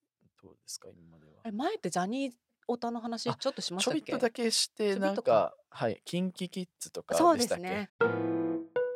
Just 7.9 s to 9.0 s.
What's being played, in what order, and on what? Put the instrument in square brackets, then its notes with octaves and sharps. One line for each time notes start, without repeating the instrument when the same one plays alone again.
[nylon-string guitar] A2 F3 G#3 B3 [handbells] A#4
[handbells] B4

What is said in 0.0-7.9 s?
どうですか、今までは？え、前ってジャニーオタの話あ、ちょっとしましちょたっけ？びっとだけして、なんか。か、はい、キンキキッズとかそうでしたっけ？ですね。